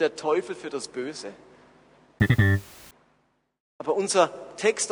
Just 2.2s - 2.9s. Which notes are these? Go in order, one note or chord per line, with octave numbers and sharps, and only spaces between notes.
G2
A#2
G2